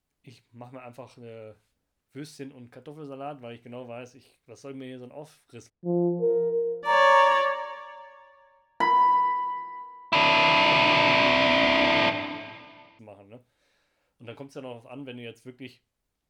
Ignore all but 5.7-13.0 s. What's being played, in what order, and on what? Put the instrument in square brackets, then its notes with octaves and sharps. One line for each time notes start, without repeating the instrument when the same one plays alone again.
[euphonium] F3
A#4
[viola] C#5 D5 [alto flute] A#5
[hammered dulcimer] B5
[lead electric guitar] D4 E4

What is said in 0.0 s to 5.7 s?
ich mache mir einfach eine Würstchen und Kartoffelsalat, weil ich genau weiß, ich, was soll mir hier so ein Aufriss